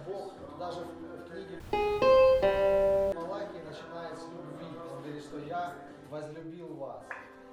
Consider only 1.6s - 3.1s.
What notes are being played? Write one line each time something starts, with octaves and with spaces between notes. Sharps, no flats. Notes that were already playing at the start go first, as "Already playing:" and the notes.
G#4
C5
G3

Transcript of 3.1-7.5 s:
Малахии начинает с любви. Он говорит, что я возлюбил вас.